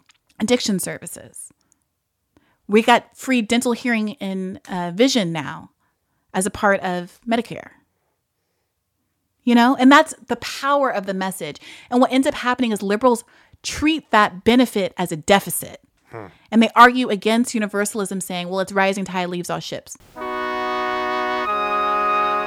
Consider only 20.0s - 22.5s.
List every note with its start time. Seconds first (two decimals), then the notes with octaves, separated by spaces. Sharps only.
20.16 B3 D#4 F#4
21.45 G#3 C#4 F#4 D#6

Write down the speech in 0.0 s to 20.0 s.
Addiction services. We got free dental hearing and uh, vision now as a part of Medicare. You know, and that's the power of the message. And what ends up happening is liberals treat that benefit as a deficit. And they argue against universalism, saying, well, it's rising tide leaves all ships.